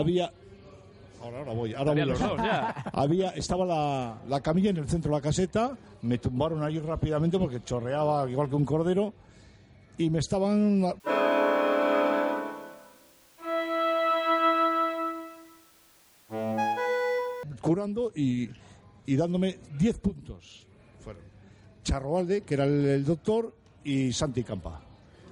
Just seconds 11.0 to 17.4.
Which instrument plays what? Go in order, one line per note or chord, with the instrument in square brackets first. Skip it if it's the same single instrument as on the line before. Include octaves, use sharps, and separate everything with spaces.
[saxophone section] C#3 E3 G#3 A3 C4 D4
[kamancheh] E4 E5
[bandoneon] A2
G#5
B4